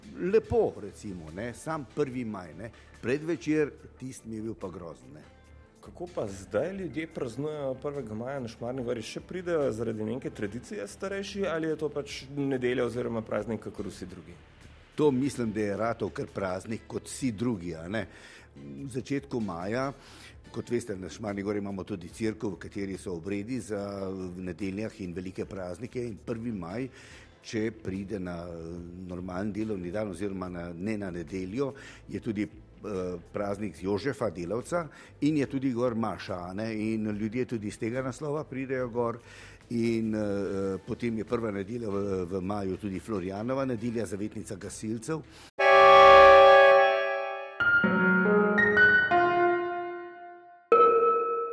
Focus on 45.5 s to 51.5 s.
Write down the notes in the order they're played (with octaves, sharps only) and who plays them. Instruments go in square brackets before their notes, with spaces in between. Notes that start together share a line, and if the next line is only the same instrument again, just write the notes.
[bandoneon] G4 C#5 D5 E5 G#5 C#6
[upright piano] F6
F#3
G#3
A#6
F#6
F4
[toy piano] A#4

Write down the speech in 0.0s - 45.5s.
lepo, recimo, ne? sam 1. maj, ne? predvečer, tisti mi je bil pa grozen. Kako pa zdaj ljudje praznujejo 1. maja na Šmarni gori, še pridejo zaradi neke tradicije starejši ali je to pač nedelja oziroma praznik, kot vsi drugi? To mislim, da je ratov kar praznik kot vsi drugi. V začetku maja, kot veste, na Šmarni gori imamo tudi crkvo, v kateri so obredi za nedeljah in velike praznike in 1. maj. Če pride na normalen delovni dan, oziroma na, ne na nedeljo, je tudi Eh, praznik Jožefa, delavca, in je tudi gor Maša. Ne? In ljudje tudi iz tega naslova pridejo gor. In uh, potem je prva nedelja v, v maju tudi Florianova nedelja, zavetnica gasilcev.